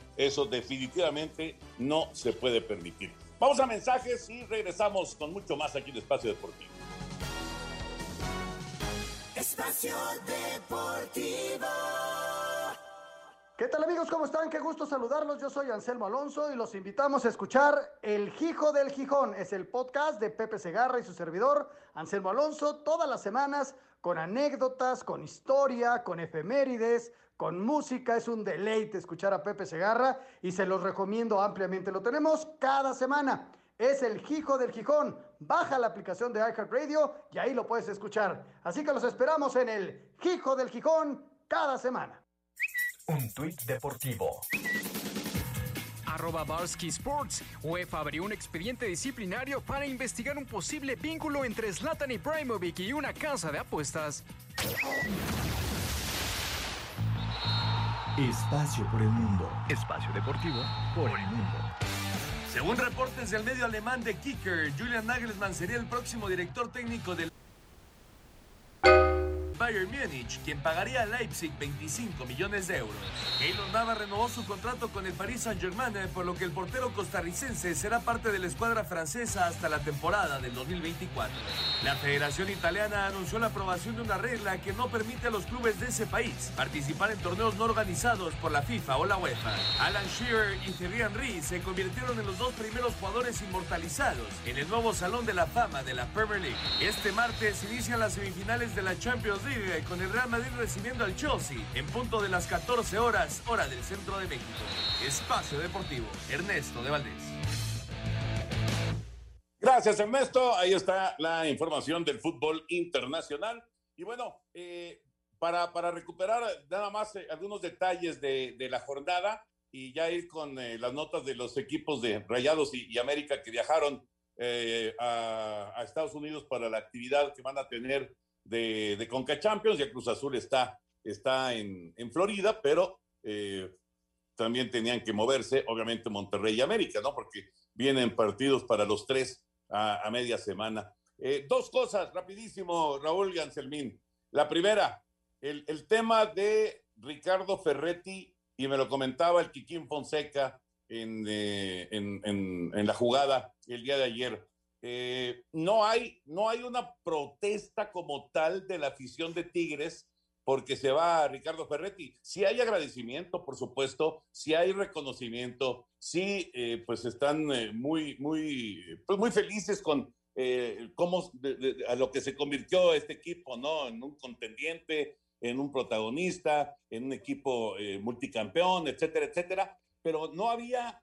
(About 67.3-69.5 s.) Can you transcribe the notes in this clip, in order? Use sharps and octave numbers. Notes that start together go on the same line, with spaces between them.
D#2 F#4 C5 D#5 D#6